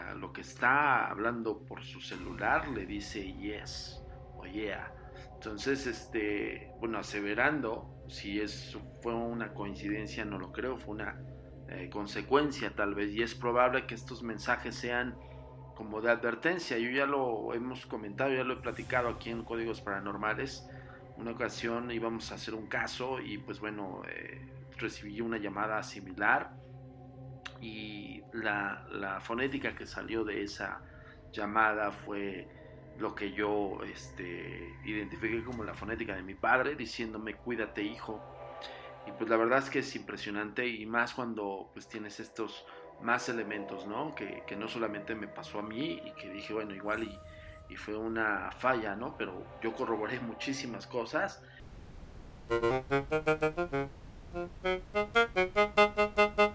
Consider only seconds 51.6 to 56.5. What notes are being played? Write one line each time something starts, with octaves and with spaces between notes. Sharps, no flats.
A#2
A#2
C3
C#3
D#3
D#3
D#3
F3
C#3
F3
F#3
G#3
A#3
F#3
G#3
G#3
G#3
G#3
G#3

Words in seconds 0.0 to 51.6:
lo que está hablando por su celular le dice yes o yeah. Entonces, este, bueno, aseverando, si es, fue una coincidencia, no lo creo, fue una eh, consecuencia tal vez, y es probable que estos mensajes sean como de advertencia. Yo ya lo hemos comentado, ya lo he platicado aquí en Códigos Paranormales. Una ocasión íbamos a hacer un caso y pues bueno, eh, recibí una llamada similar y la, fonética que salió de esa llamada fue lo que yo este, identifiqué como la fonética de mi padre, diciéndome cuídate hijo. Y pues la verdad es que es impresionante y más cuando pues tienes estos más elementos, ¿no? Que, no solamente me pasó a mí y que dije, bueno, igual y, fue una falla, ¿no? Pero yo corroboré muchísimas cosas